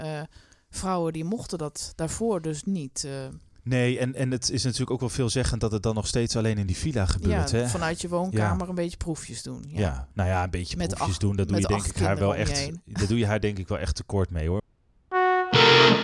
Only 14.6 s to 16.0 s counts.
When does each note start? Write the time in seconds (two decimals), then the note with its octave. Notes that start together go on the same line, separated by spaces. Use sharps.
15.13 F#4
15.54 C3 A3 A#4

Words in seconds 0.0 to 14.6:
Uh, vrouwen die mochten dat daarvoor dus niet. Uh, Nee, en, en het is natuurlijk ook wel veelzeggend dat het dan nog steeds alleen in die villa gebeurt. ja, hè? vanuit je woonkamer ja. een beetje proefjes doen. Ja, ja nou ja, een beetje met proefjes acht, doen. Dat doe je denk ik haar wel echt. Dat doe je haar denk ik wel echt tekort mee hoor.